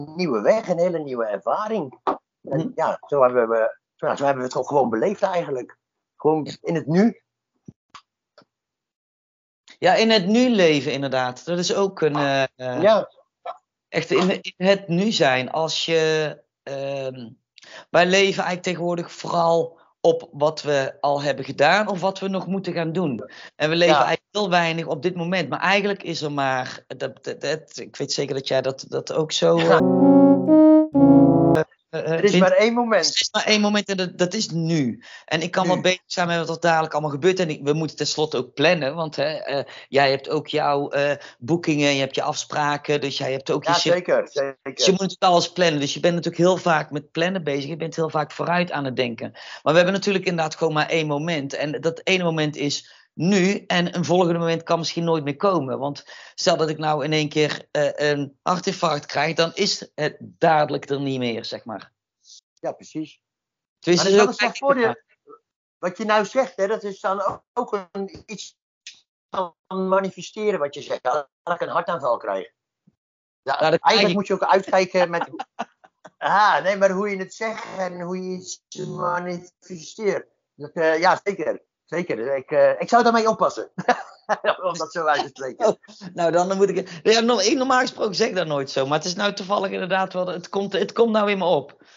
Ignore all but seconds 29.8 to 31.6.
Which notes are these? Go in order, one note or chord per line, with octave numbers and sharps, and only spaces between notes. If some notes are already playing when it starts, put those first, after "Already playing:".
Already playing: C3 F#3 C4
C#4
D#4
E2 C#3 E3 C4 C#4